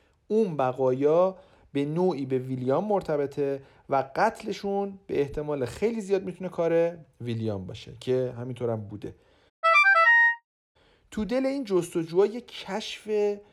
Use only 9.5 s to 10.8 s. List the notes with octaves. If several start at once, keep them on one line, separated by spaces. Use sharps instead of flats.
E5
D6
G5
E5
A#5